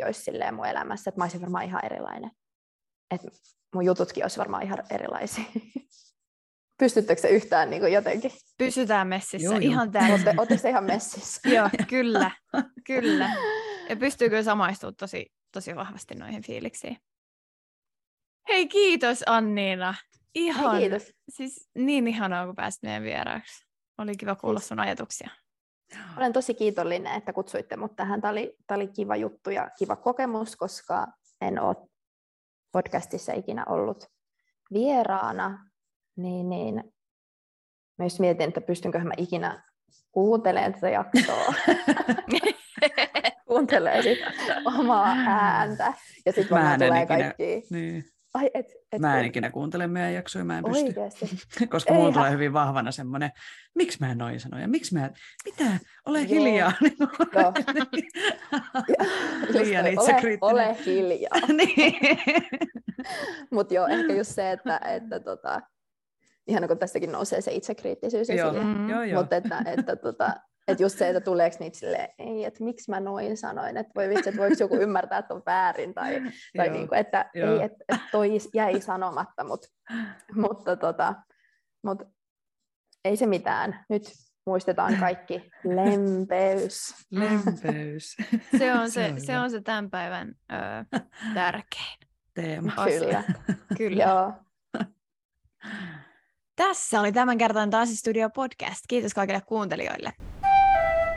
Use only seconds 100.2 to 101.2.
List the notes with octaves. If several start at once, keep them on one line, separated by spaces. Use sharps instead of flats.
G5
E5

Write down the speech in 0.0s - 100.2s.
olisi silleen mun elämässä, että mä olisin varmaan ihan erilainen. Että mun jututkin olisi varmaan ihan erilaisia. Pystyttekö se yhtään niin kuin jotenkin? Pysytään messissä, joo, ihan täysin. Oletteko ihan messissä? joo, kyllä, kyllä. Ja pystyy kyllä samaistumaan tosi, tosi vahvasti noihin fiiliksiin. Hei, kiitos Anniina. Ihan, Hei, kiitos. Siis niin ihanaa, kun pääsit meidän vieraaksi. Oli kiva kuulla siis sun ajatuksia. Olen tosi kiitollinen, että kutsuitte mut tähän. Tämä oli, tämä oli kiva juttu ja kiva kokemus, koska en ole podcastissa ikinä ollut vieraana, niin, niin just mietin, että pystynkö mä ikinä kuuntelemaan tätä jaksoa. Kuuntelee sit omaa ääntä. Ja sitten vaan tulee ikinä, kaikki... Niin. Ai, et, et, mä en ikinä kuuntele meidän jaksoja, mä en pysty. Oikeasti. Koska mulla tulee hyvin vahvana semmoinen, miksi mä en noin sanoja, miksi mä, mitä, ole Joo. hiljaa. Joo. Liian ole, ole hiljaa. niin. Mutta joo, ehkä just se, että, että tota, ihan kun tästäkin nousee se itsekriittisyys esille. Joo, joo, joo. Mutta että, että, tota, että just se, että tuleeko niitä silleen, ei, että miksi mä noin sanoin, että voi vitsi, että voiko joku ymmärtää, että on väärin, tai, tai niin kuin, että Joo. ei, että, että toi jäi sanomatta, mutta, mutta, tota, mutta ei se mitään. Nyt muistetaan kaikki lempeys. Lempeys. se, on se, se, se on se tämän päivän ö, tärkein teema. Kyllä. Kyllä. Joo. Tässä oli tämän kertaan Tanssistudio podcast. Kiitos kaikille kuuntelijoille.